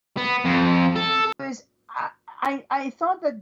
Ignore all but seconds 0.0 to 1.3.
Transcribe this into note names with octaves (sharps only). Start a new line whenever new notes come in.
B3
F2
A4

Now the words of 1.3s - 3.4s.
was, I, I, I thought that